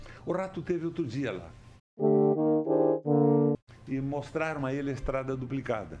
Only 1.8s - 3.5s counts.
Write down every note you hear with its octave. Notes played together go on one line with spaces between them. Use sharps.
D3 A3 G4
D#3 A#3
D#3 D4 E4 G4 G#4 C5
D3 A#3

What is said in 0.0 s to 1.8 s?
O rato teve outro dia lá.